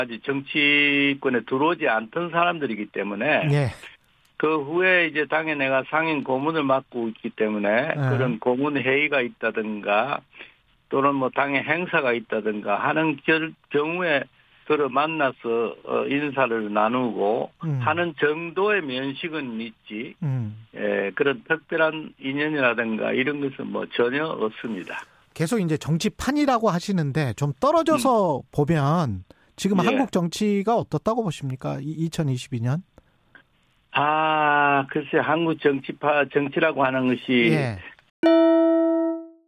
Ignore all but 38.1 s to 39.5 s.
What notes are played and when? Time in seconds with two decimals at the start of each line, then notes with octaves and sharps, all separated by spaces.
38.23 E4 E5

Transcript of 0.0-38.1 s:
아직 정치권에 들어오지 않던 사람들이기 때문에 예. 그 후에 이제 당에 내가 상임 고문을 맡고 있기 때문에 그런 고문 회의가 있다든가 또는 뭐 당의 행사가 있다든가 하는 결- 경우에 서로 만나서 어, 인사를 나누고 음. 하는 정도의 면식은 있지 음. 예, 그런 특별한 인연이라든가 이런 것은 뭐 전혀 없습니다. 계속 이제 정치판이라고 하시는데 좀 떨어져서 보면 지금 예. 한국 정치가 어떻다고 보십니까? 2022년? 아, 글쎄 한국 정치파 정치라고 하는 것이 예.